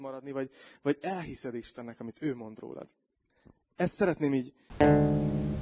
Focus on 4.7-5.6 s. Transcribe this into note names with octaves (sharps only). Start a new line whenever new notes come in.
D2 G#2 D3 D#3